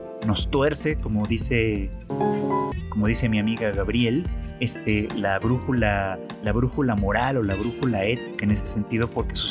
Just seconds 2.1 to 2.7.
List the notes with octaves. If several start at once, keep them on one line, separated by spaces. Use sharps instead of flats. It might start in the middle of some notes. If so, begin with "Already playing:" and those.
Already playing: G#1 C#3
G#3 G#5
C#4
B5